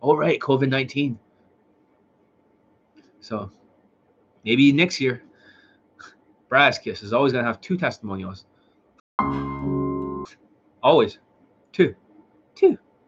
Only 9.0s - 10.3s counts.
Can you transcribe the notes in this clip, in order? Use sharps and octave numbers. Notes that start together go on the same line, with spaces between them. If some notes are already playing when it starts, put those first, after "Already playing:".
C#2 C6
C#3 F#3